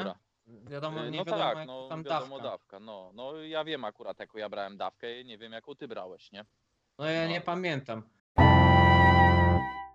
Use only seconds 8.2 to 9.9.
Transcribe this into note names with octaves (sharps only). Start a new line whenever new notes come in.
C2 F2 G5 A5 B5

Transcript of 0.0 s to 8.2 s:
Dobra. Wiadomo, E, nie no wiadomo tak, jak no tam wiadomo dawka. dawka. No, no ja wiem akurat jaką ja brałem dawkę, nie wiem jaką ty brałeś, nie? No ja No. nie pamiętam.